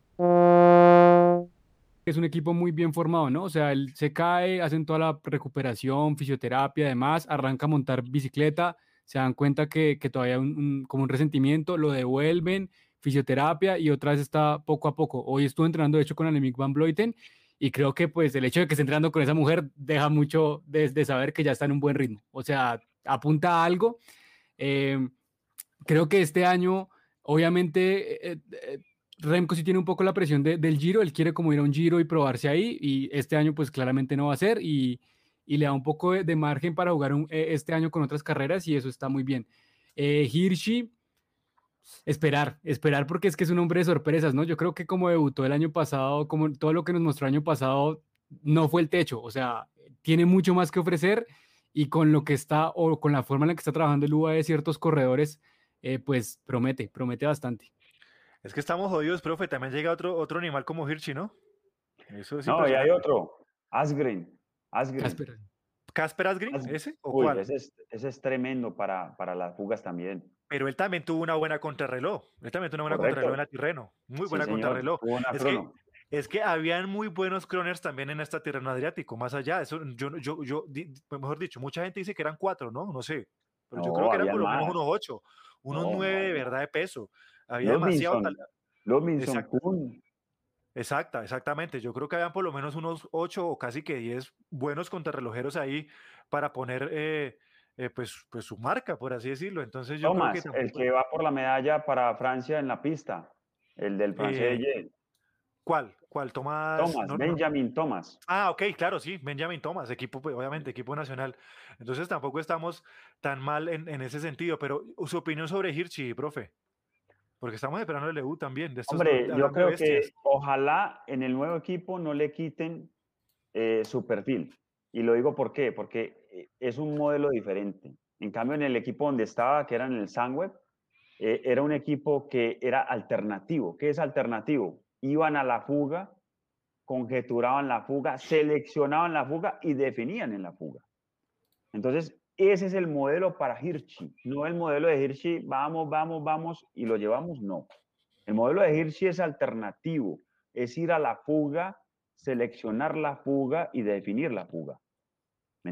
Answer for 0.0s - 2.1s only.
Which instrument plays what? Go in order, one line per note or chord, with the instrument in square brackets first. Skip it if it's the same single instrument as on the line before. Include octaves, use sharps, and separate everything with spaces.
[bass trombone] F3